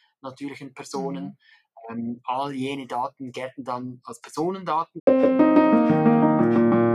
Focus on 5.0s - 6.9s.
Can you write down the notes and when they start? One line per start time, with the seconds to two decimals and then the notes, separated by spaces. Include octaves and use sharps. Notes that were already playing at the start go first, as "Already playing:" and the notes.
5.07 C4
5.23 C4
5.39 D#4
5.56 D#4
5.72 A#3
5.89 D#3
6.06 A#3
6.22 D#4
6.39 A#2
6.56 A#2
6.72 A#2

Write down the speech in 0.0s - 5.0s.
natürlichen Personen. Mhm. Ähm, all jene Daten gelten dann als Personendaten.